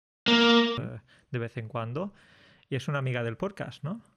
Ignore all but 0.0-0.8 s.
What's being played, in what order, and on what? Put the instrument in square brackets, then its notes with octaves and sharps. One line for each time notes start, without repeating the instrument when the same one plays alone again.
[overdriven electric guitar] A#3